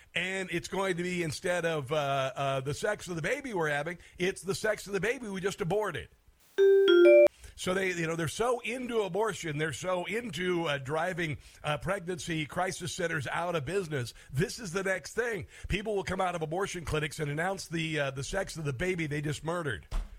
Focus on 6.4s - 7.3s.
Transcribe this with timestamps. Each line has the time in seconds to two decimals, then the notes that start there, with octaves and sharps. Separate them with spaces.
6.58 G4
6.88 F4
7.05 D5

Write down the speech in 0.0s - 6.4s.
And it's going to be instead of uh, uh, the sex of the baby we're having, it's the sex of the baby we just aborted.